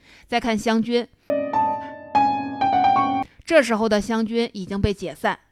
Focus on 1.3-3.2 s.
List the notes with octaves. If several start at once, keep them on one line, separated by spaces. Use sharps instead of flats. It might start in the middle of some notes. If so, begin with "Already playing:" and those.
Already playing: D5 D#5
A5
G#5
G5
F#5
G5
C#6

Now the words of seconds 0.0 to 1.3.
再看湘军，